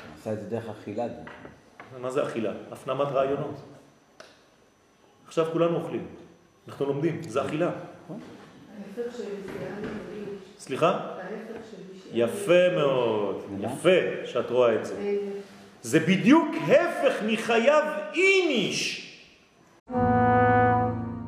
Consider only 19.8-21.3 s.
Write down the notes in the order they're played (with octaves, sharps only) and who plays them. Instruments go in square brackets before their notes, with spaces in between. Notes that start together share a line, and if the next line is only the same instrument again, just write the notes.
[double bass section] A1 F2 A#3 [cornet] B3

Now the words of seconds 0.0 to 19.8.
עשה את זה דרך אכילה. מה זה אכילה? הפנמת רעיונות. עכשיו כולנו אוכלים. אנחנו לומדים, זה אכילה. סליחה? יפה מאוד, יפה שאת רואה את זה. זה בדיוק הפך מחייב איניש.